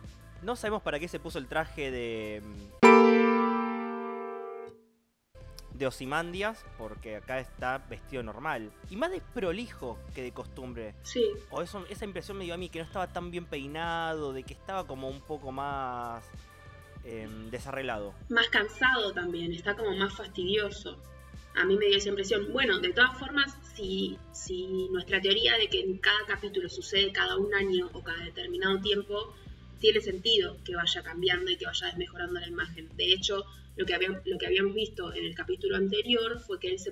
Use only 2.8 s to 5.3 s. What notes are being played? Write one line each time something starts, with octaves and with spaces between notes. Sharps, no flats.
A#3 G4 A4 B5 D7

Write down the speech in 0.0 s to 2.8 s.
No sabemos para qué se puso el traje de,